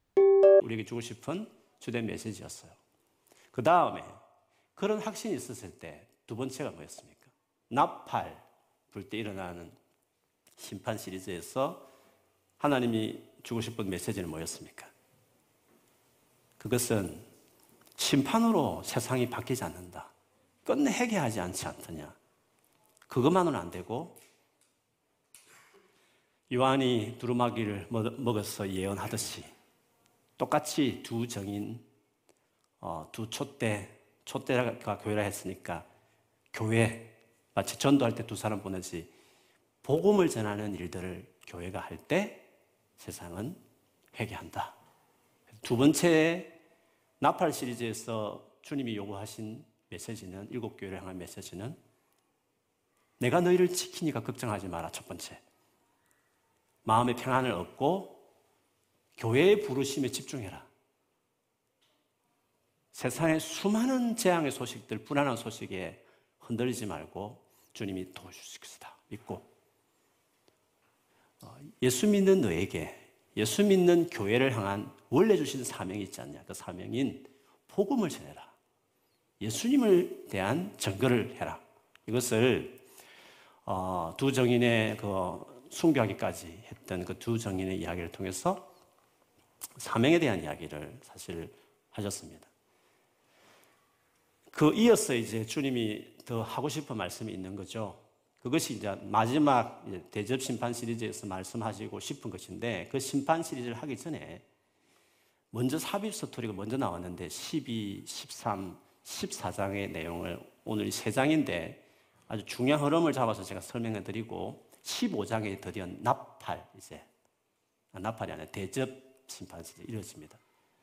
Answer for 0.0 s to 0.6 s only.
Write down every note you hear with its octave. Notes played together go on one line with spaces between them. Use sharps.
G4
D5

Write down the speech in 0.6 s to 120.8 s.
우리에게 주고 싶은 주된 메시지였어요. 그 다음에 그런 확신이 있었을 때두 번째가 뭐였습니까? 나팔 불때 일어나는 심판 시리즈에서 하나님이 주고 싶은 메시지는 뭐였습니까? 그것은 심판으로 세상이 바뀌지 않는다. 끝내 해결하지 않지 않느냐. 그것만은 안 되고 요한이 두루마기를 먹어서 예언하듯이 똑같이 두 정인, 어, 두 촛대 촛대가 교회라 했으니까 교회 마치 전도할 때두 사람 보내지 복음을 전하는 일들을 교회가 할때 세상은 회개한다. 두 번째 나팔 시리즈에서 주님이 요구하신 메시지는 일곱 교회를 향한 메시지는 내가 너희를 지키니까 걱정하지 마라. 첫 번째. 마음의 평안을 얻고 교회의 부르심에 집중해라. 세상의 수많은 재앙의 소식들, 불안한 소식에 흔들리지 말고 주님이 도와주실 것이다. 믿고 어, 예수 믿는 너에게 예수 믿는 교회를 향한 원래 주신 사명이 있지 않냐. 그 사명인 복음을 전해라. 예수님을 대한 증거를 해라. 이것을 어, 두 정인의 그 순교하기까지 했던 그두 정인의 이야기를 통해서 사명에 대한 이야기를 사실 하셨습니다. 그 이어서 이제 주님이 더 하고 싶은 말씀이 있는 거죠. 그것이 이제 마지막 대접 심판 시리즈에서 말씀하시고 싶은 것인데 그 심판 시리즈를 하기 전에 먼저 삽입 스토리가 먼저 나왔는데 12, 13, 14장의 내용을 오늘 세 장인데 아주 중요한 흐름을 잡아서 제가 설명해 드리고 15장에 드디어 나팔 이제 아, 나팔이 아니라 대접 심판 시리즈 이루어집니다.